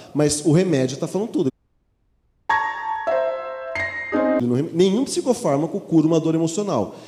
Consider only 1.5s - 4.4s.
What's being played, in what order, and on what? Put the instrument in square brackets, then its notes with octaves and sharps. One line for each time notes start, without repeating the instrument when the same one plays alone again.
[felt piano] A5 A#5 C#6 G#6 A#6
C5 E5
A#6 C7
C4 C#4 D#4 G#4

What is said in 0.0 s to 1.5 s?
Mas o remédio está falando tudo.